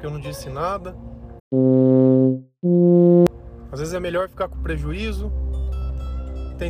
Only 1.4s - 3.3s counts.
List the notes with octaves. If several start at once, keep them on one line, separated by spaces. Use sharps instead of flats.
C3
F3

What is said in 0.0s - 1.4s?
porque eu não disse nada.